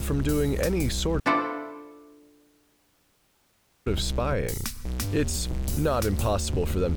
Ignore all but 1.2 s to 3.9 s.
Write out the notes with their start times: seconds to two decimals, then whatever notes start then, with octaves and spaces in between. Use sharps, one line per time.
1.26 D4 E4 F4 A4 C5 D5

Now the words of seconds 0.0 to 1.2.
from doing any sort